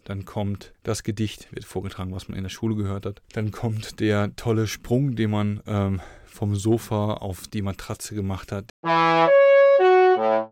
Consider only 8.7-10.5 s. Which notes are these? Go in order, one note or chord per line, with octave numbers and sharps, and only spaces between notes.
E3
C#5
F#4
A2